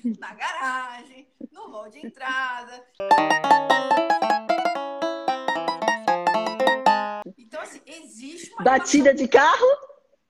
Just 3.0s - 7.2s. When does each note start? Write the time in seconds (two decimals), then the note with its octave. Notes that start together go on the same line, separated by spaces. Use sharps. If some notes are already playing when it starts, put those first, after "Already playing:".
Already playing: G3
3.11 A5
3.18 D#3
3.30 A#5
3.44 C#4
3.51 A5
3.70 C4 A#5
3.91 A5
3.97 E4
4.10 G#5
4.22 A3 G5
4.30 G#5
4.49 E4 F5
4.58 F#5
4.65 F5
4.75 C#4
5.02 E4
5.28 C4 G5
5.48 A#5
5.55 E3
5.68 B5
5.82 A3
5.88 A#5
6.08 F3 G#5
6.27 A5
6.34 A3
6.46 B5
6.60 C4
6.67 A#5
6.86 G#3 A5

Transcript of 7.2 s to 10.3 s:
Então, assim, existe uma. Batida de carro?